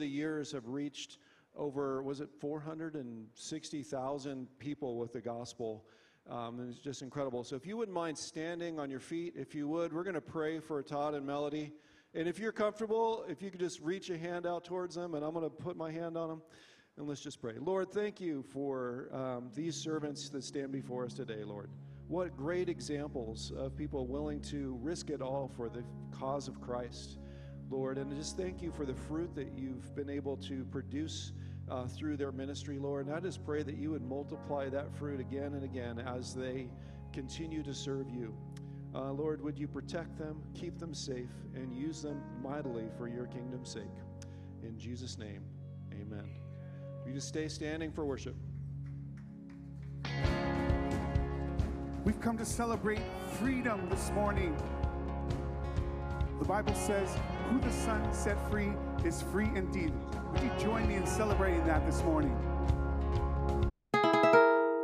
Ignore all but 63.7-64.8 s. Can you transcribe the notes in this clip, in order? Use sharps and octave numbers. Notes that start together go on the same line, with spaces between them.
G#4
E4
G#4
E5
A#4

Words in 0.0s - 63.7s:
the years have reached over was it 460,000 people with the gospel um, it's just incredible. So if you wouldn't mind standing on your feet, if you would, we're going to pray for Todd and Melody. And if you're comfortable, if you could just reach a hand out towards them, and I'm going to put my hand on them. And let's just pray. Lord, thank you for um, these servants that stand before us today, Lord. What great examples of people willing to risk it all for the cause of Christ, Lord. And just thank you for the fruit that you've been able to produce uh, through their ministry, Lord. And I just pray that you would multiply that fruit again and again as they continue to serve you. Uh, Lord, would you protect them, keep them safe, and use them mightily for your kingdom's sake. In Jesus' name, amen. You just stay standing for worship. We've come to celebrate freedom this morning. The Bible says, Who the Son set free is free indeed. Would you join me in celebrating that this morning?